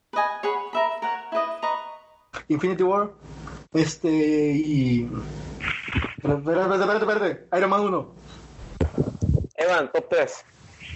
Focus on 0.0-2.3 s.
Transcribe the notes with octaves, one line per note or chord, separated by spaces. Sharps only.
B4 D#5 G#5
G#4 C#5 F#5 B5
A#4 E5 B5
A#4 C#5 F#5
E4 B4 D#5
B4 D#5 A#5 C#6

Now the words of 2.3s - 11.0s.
Infinity War, este. y. Espérate, espérate, espérate. Iron Man 1. Evan, top 3.